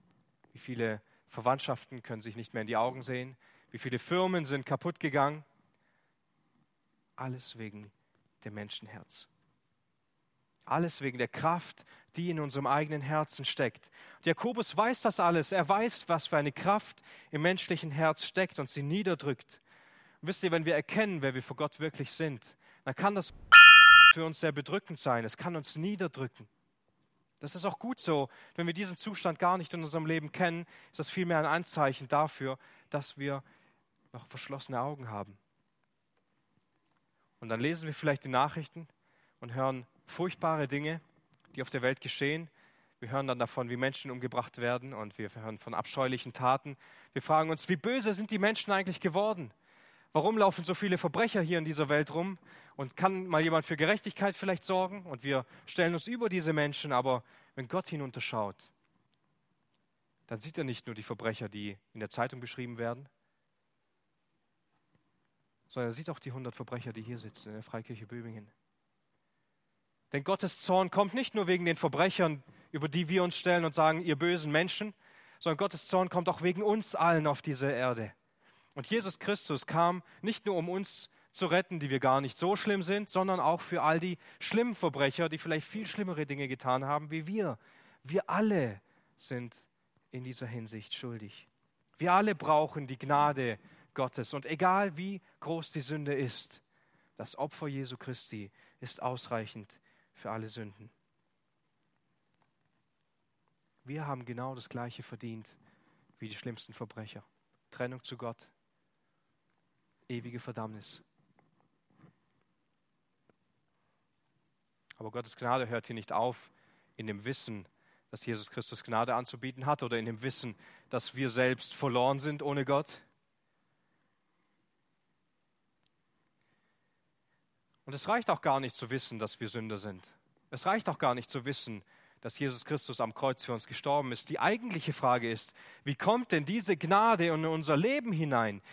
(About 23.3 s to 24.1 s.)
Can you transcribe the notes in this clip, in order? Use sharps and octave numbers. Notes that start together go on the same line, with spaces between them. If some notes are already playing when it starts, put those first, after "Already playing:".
E6 F6 A6 D#7 F7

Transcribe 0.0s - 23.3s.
Wie viele Verwandtschaften können sich nicht mehr in die Augen sehen? Wie viele Firmen sind kaputt gegangen? Alles wegen dem Menschenherz. Alles wegen der Kraft, die in unserem eigenen Herzen steckt. Und Jakobus weiß das alles. Er weiß, was für eine Kraft im menschlichen Herz steckt und sie niederdrückt. Und wisst ihr, wenn wir erkennen, wer wir vor Gott wirklich sind, dann kann das